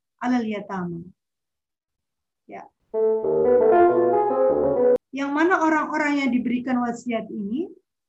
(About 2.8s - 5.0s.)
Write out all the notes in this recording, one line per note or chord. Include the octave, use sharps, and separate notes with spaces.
A3
D#2
B3
A3
F4
B2
G#4
C4
D2
C#3
B3